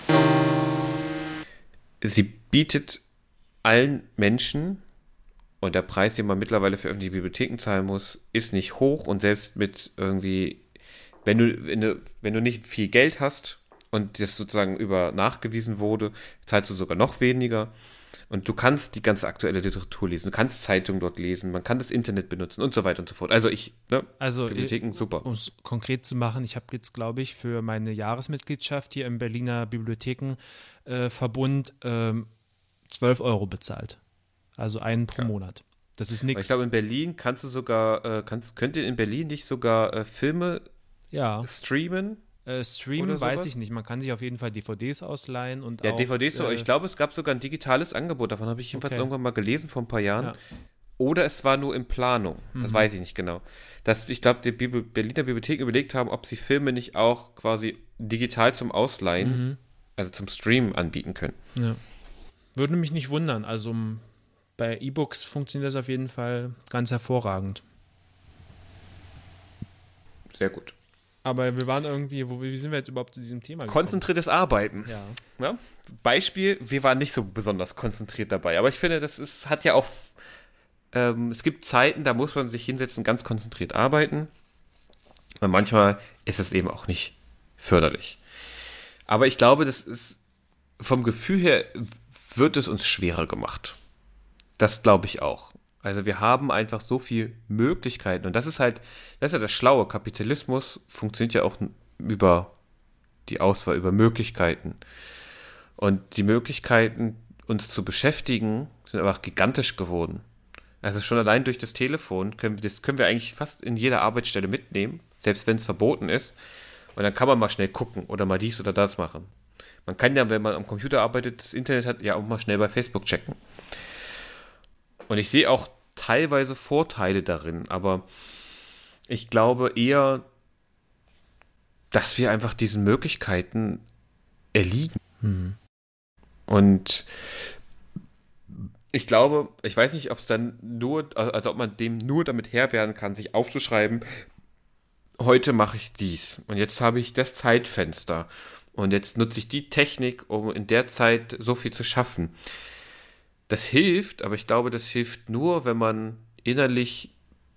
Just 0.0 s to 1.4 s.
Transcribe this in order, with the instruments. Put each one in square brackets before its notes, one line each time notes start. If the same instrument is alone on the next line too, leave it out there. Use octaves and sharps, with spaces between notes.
[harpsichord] C3 C#4 [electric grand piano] D#3 [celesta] E4 C#5